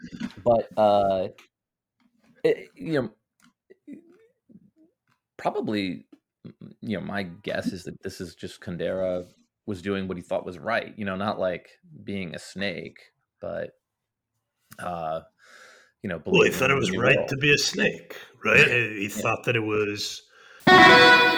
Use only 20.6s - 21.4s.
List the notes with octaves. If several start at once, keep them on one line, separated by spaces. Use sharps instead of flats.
F#4
E4
B4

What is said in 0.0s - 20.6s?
but uh it, you know probably you know, my guess is that this is just Kundera was doing what he thought was right. You know, not like being a snake, but uh, you know, well, he thought it was right to be a snake, right? He yeah. thought that it was